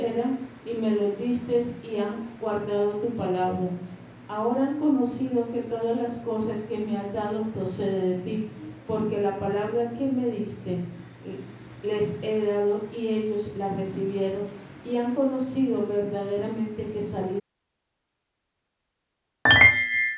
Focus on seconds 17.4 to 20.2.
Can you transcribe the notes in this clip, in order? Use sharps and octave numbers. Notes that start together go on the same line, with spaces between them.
A6
G7
B6
C7